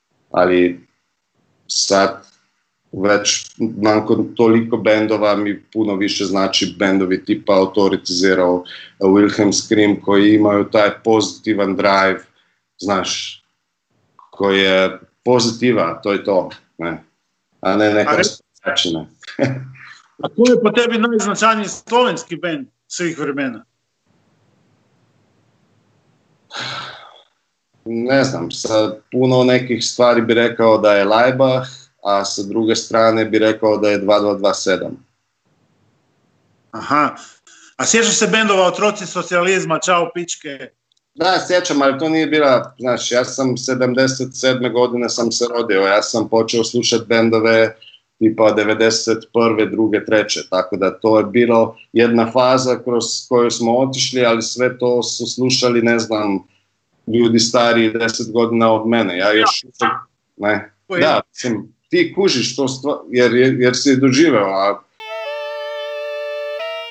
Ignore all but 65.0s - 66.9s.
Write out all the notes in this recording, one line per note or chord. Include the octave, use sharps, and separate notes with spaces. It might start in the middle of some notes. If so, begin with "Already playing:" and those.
Already playing: A4
E5
D5
A#4 E5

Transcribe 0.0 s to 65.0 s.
Ali sad već nakon toliko bendova mi puno više znači bendovi tipa Authority Zero, Wilhelm Scream koji imaju taj pozitivan drive, znaš, koji je pozitiva, to je to, ne, a ne neka načina. a koji je po tebi najznačajniji slovenski bend svih vremena? Ne znam, sa puno nekih stvari bi rekao da je Laibach, a sa druge strane bi rekao da je 2227. Aha, a sjećaš se bendova Otroci socijalizma, Čao pičke? Da, sjećam, ali to nije bila, znaš, ja sam 77. godine sam se rodio, ja sam počeo slušati bendove tipa 91. druge, treće, tako da to je bilo jedna faza kroz koju smo otišli, ali sve to su slušali, ne znam, ljudi stariji 10 godina od mene, ja još, ne, da, mislim, ti kužiš to jer, jer si doživeo, a